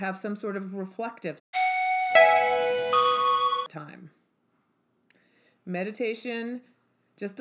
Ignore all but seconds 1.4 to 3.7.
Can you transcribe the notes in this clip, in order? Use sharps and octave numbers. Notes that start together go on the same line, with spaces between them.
F#5
B4 E5 G#5
C#6 D#6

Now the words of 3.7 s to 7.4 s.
time. Meditation, just